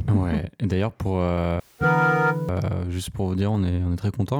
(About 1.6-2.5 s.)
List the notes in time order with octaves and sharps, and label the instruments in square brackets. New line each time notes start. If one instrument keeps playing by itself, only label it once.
[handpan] D3 E3 B4 [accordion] B3 A#4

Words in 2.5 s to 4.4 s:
juste pour vous dire, on est on est très content.